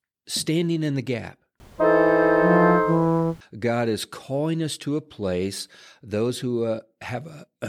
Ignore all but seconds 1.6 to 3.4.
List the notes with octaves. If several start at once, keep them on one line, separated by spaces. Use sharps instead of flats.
E3 D#4 A4 C5
F3
E3